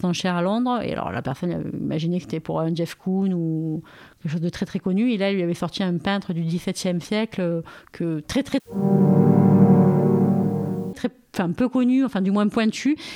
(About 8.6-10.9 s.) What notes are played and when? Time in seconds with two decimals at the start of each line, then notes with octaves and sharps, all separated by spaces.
8.71 A2 D3 D#3 F#3 G3 A#3